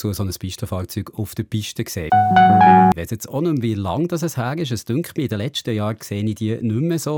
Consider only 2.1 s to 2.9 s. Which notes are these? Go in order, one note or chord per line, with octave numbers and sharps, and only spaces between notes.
G#2 F#5
F#3
F#5
G#2
G#5
F#3